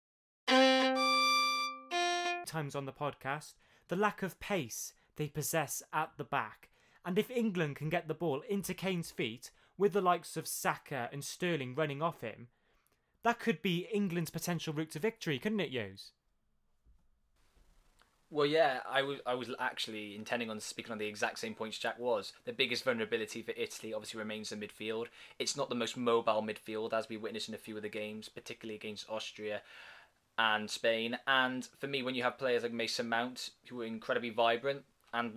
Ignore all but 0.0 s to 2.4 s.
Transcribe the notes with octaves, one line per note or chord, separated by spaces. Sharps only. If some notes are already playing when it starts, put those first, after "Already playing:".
C4
D6
F4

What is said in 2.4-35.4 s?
times on the podcast the lack of pace they possess at the back. And if England can get the ball into Kane's feet with the likes of Saka and Sterling running off him, that could be England's potential route to victory, couldn't it, Yos? Well, yeah, I was I was actually intending on speaking on the exact same points Jack was. The biggest vulnerability for Italy obviously remains the midfield. It's not the most mobile midfield as we witnessed in a few of the games, particularly against Austria and Spain. And for me, when you have players like Mason Mount who are incredibly vibrant, and